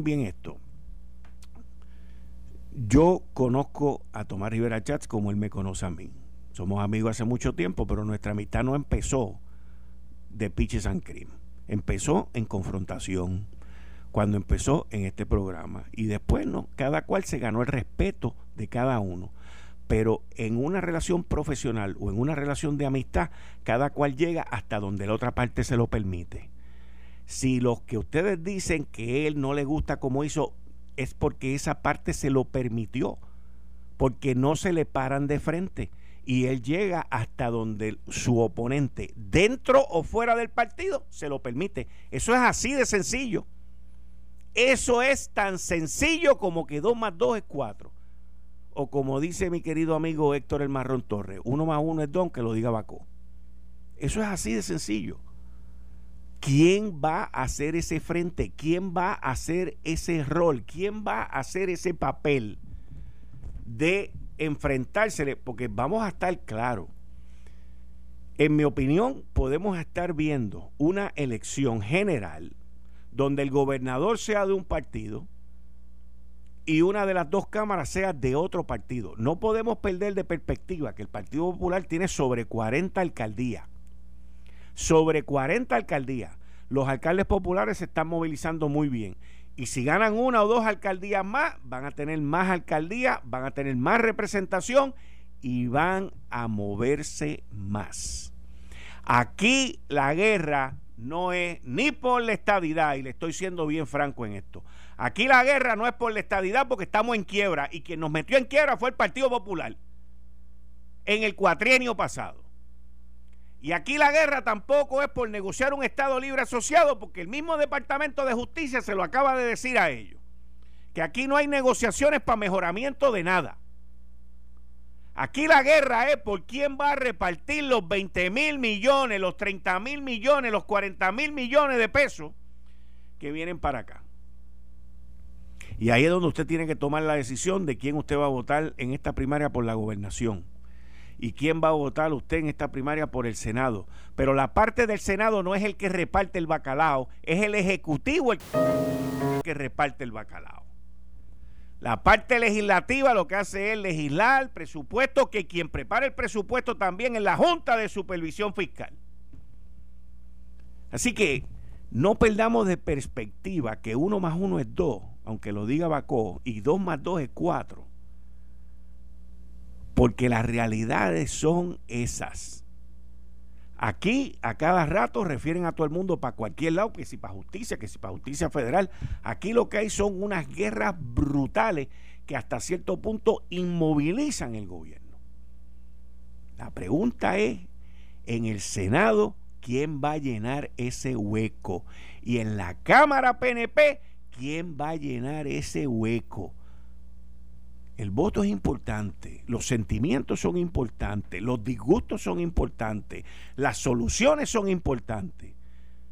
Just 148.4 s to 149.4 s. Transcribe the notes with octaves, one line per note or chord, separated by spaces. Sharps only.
F1 F2 C#3 E3 D#5
C#3